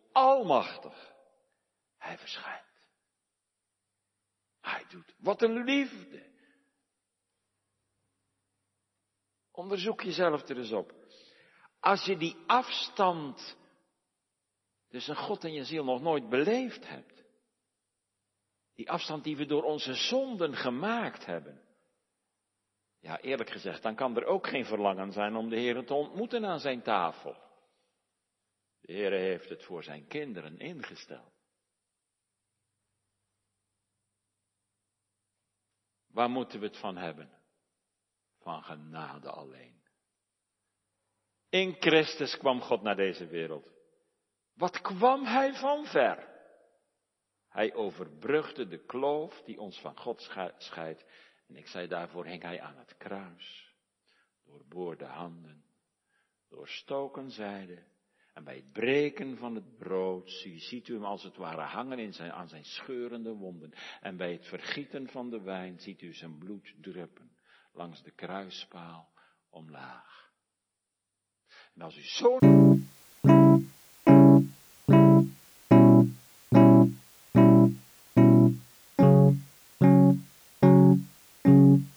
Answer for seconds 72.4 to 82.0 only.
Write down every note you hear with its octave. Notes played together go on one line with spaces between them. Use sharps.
C#3 G3 C#4 E4
C#3 G3 C#4 E4
C#3 G3 C#4 E4
C#3 G3 C#4 E4
B2 G3 C#4 E4
B2 G3 C#4 E4
B2 G3 C#4 E4
B2 G3 C#4 E4
C#3 F#3 C#4
C#3 F#3 C#4
C#3 F#3 C#4
C#3 F#3 C#4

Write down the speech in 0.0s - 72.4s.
almachtig. Hij verschijnt. Hij doet. Wat een liefde. Onderzoek jezelf er eens op. Als je die afstand tussen God en je ziel nog nooit beleefd hebt. Die afstand die we door onze zonden gemaakt hebben. Ja, eerlijk gezegd, dan kan er ook geen verlangen zijn om de Heer te ontmoeten aan zijn tafel. De Heer heeft het voor zijn kinderen ingesteld. Waar moeten we het van hebben? Van genade alleen. In Christus kwam God naar deze wereld. Wat kwam hij van ver? Hij overbrugde de kloof die ons van God scheidt. En ik zei daarvoor hing hij aan het kruis. Doorboorde handen, doorstoken zijde. En bij het breken van het brood ziet u hem als het ware hangen in zijn, aan zijn scheurende wonden. En bij het vergieten van de wijn ziet u zijn bloed druppen langs de kruispaal omlaag. En als u zo